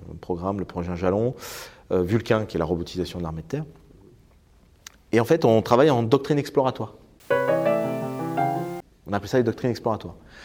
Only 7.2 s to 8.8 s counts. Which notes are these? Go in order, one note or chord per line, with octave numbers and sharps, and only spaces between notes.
C3 B4 C#5
E3 C#5 D#5
A3 D5 E5
C3
C3
E3
C#3 F5 G5
F3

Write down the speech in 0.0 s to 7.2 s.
programme, le prochain jalon, euh, Vulcain, qui est la robotisation de l'armée de terre. Et en fait, on travaille en doctrine exploratoire.